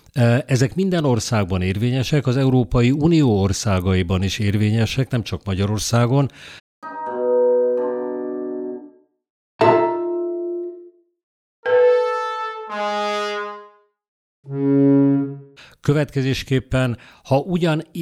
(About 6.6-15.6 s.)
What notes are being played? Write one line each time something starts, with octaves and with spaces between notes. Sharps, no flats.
D#4
B2
D3
D#4 F4 A4 E5 A#5
A4 B4
G#3
C#3